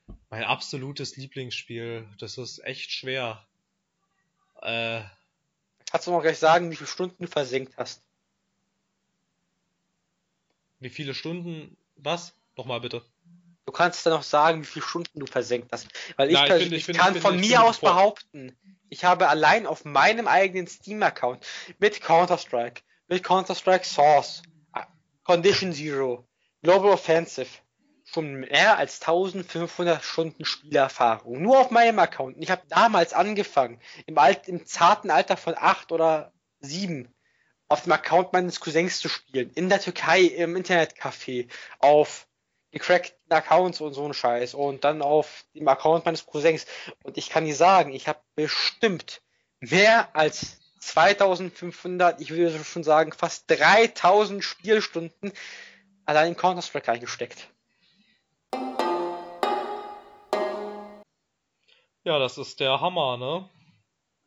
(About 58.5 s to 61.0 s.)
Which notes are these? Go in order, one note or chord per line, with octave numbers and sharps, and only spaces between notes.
C4
F3
G#4
G#3